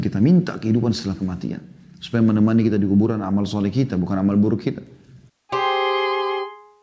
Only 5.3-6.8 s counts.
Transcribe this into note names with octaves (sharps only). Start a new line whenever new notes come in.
G4 G#4 C5 C6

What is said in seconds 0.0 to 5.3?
Kita minta kehidupan setelah kematian supaya menemani kita di kuburan amal soleh kita, bukan amal buruk kita.